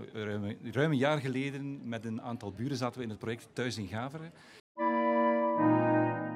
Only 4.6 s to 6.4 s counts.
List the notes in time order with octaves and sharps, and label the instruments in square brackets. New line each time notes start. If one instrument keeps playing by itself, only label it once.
[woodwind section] A#3 E4 D5 B5
A#2 E3 G#3 A#3 C4 D#4